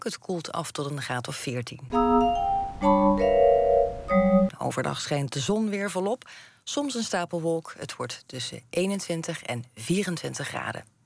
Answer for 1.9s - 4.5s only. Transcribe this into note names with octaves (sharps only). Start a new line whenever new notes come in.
B3 G#4 F5 A#5 D#6 E6
F5
G5
G3 D4 C#5 A5 B5 C#6
A#4 B4 C#5 E5 F5
F#3 G3 C#5 D#6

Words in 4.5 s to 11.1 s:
Overdag schijnt de zon weer volop. Soms een stapelwolk. Het wordt tussen 21 en 24 graden.